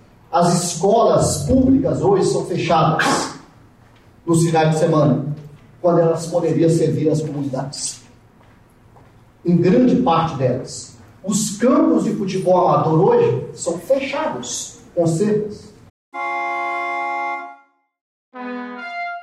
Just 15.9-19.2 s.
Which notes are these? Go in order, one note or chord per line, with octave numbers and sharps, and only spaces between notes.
C#4 F4 F5
G#3 B3
F5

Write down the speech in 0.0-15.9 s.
as escolas públicas hoje são fechadas nos finais de semana, quando elas poderiam servir as comunidades. Em grande parte delas. Os campos de futebol amador hoje são fechados, com cercas.